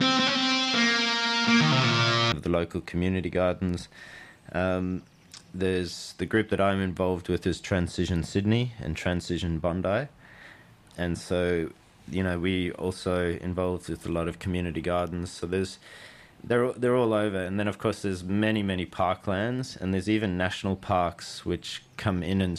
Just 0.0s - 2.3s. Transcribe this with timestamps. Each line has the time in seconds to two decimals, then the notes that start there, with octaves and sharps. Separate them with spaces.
0.01 C4
0.20 C4
0.27 C#4
0.35 C4
0.74 A#3
1.47 A#3
1.61 D#3
1.72 C3
1.84 A#2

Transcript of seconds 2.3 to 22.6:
of the local community gardens. Um, there's the group that I'm involved with is Transition Sydney and Transition Bondi, and so you know we also involved with a lot of community gardens. So there's they're they're all over, and then of course there's many many parklands, and there's even national parks which come in and